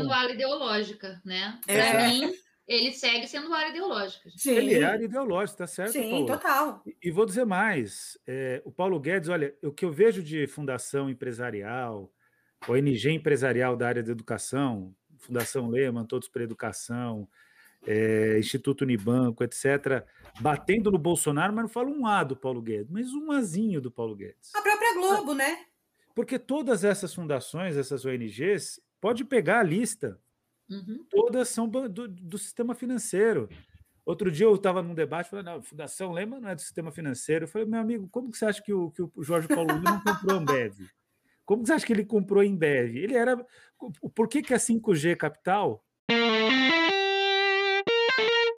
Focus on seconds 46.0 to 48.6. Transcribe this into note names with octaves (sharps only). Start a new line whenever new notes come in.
A#3
A3
C4
E4
G4
A#4
C5
A4
A#4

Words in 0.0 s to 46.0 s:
sendo ala ideológica, né? Para é. mim, ele segue sendo área ideológica. Sim. Ele é área ideológica, tá certo? Sim, Paulo? total. E, e, vou dizer mais: é, o Paulo Guedes, olha, o que eu vejo de fundação empresarial, ONG empresarial da área da educação, Fundação Lehman, Todos para Educação, é, Instituto Unibanco, etc., batendo no Bolsonaro, mas não falo um A do Paulo Guedes, mas um Azinho do Paulo Guedes. A própria Globo, né? Porque todas essas fundações, essas ONGs, pode pegar a lista Uhum. Todas são do, do, sistema financeiro. Outro dia eu estava num debate falando, não, Fundação Lema não é do sistema financeiro. Eu falei, meu amigo, como que você acha que o, que o Jorge Paulo não comprou Ambev? Como que você acha que ele comprou Embev? Ele era. Por que, que a 5G Capital